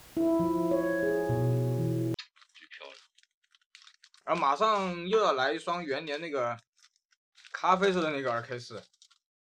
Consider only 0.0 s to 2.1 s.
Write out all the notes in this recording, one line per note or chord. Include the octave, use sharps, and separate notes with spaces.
E4
F3
C#5
G#4
B2
E3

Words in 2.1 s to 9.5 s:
最漂亮。然后马上又要来一双元年那个 咖啡色的那个 R K 四。